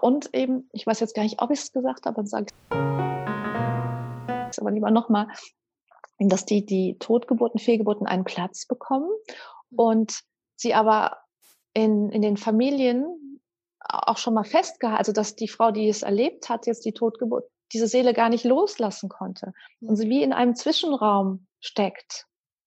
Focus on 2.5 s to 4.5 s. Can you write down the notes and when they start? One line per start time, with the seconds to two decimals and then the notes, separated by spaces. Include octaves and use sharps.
2.71 C#3 A#4
2.99 F#4
3.27 G#3
3.44 G#3
3.54 B2 A#3
4.28 B3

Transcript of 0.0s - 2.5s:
Und eben, ich weiß jetzt gar nicht, ob ich es gesagt habe, dann sage ich